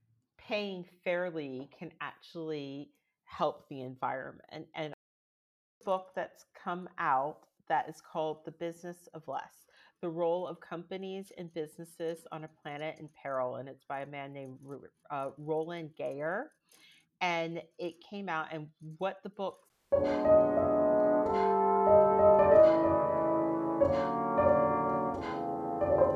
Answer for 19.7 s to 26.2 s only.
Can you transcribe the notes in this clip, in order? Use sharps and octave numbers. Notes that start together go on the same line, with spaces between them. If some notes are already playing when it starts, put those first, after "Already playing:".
F3 G#3 B3 D4 C#5
D#5
E5
G3 C4 F4 A4
D#5
D#5
D5
C#3 E3 A3 C#4 E4 D#5
D5
D3 F#3 A#3 C#4 F4 C#5
D5
C#5
E2 C#3 F3 A3 C4
D5
C#5
C5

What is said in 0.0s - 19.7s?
paying fairly can actually help the environment. And a book that's come out that is called The Business of Less The Role of Companies and Businesses on a Planet in Peril. And it's by a man named uh, Roland Geyer and it came out and what the book